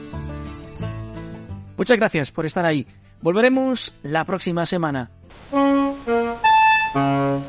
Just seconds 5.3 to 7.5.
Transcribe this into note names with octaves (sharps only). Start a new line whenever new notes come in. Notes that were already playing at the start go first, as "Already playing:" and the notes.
C#4
A#3
A5
C#3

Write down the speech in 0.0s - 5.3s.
Muchas gracias por estar ahí. Volveremos la próxima semana